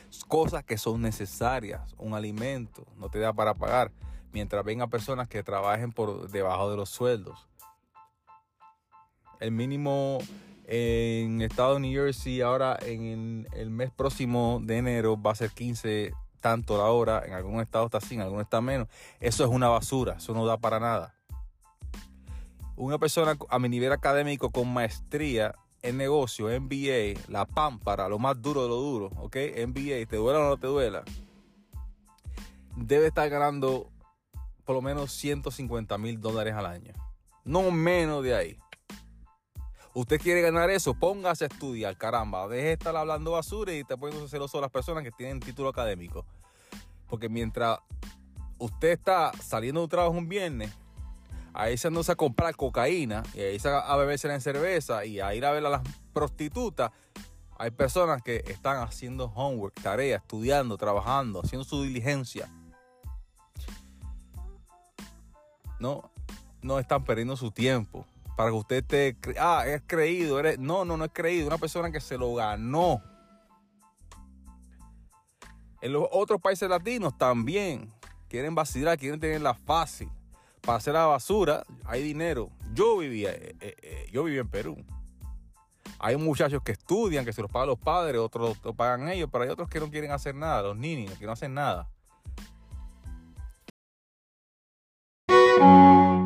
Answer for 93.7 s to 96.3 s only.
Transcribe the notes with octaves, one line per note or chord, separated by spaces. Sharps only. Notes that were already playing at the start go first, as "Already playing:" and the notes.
F#4 B4
F#2 F#3 C#4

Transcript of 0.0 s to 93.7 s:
cosas que son necesarias, un alimento, no te da para pagar, mientras vengan personas que trabajen por debajo de los sueldos. El mínimo en estado de New Jersey ahora en el mes próximo de enero va a ser 15 tanto la hora, en algunos estados está así, en algunos está menos. Eso es una basura, eso no da para nada. Una persona a mi nivel académico con maestría en negocio, MBA, la pámpara, lo más duro de lo duro, ¿ok? MBA, te duela o no te duela, debe estar ganando por lo menos 150 mil dólares al año. No menos de ahí. Usted quiere ganar eso, póngase a estudiar, caramba. Deje de estar hablando basura y te poniéndose celoso a las personas que tienen título académico. Porque mientras usted está saliendo de un trabajo un viernes, ahí se anda a comprar cocaína y ahí se a beberse en cerveza y a ir a ver a las prostitutas, hay personas que están haciendo homework, tareas, estudiando, trabajando, haciendo su diligencia. No, no están perdiendo su tiempo para que usted esté, ah, es creído, no, no, no es creído, una persona que se lo ganó. En los otros países latinos también quieren vacilar, quieren tenerla fácil. Para hacer la basura hay dinero. Yo vivía, eh, eh, eh, yo vivía en Perú. Hay muchachos que estudian, que se los pagan los padres, otros lo pagan ellos, pero hay otros que no quieren hacer nada, los niños, que no hacen nada.